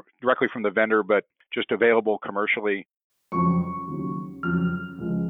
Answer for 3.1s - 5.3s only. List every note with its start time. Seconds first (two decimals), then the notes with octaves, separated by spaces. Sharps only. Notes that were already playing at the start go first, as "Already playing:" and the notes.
3.32 F2 C#3 F#3 C#6
3.87 D#2 C#3 F#3
4.43 F2 C#3 F#3 F6
4.98 C#2 C#3 F3 G#3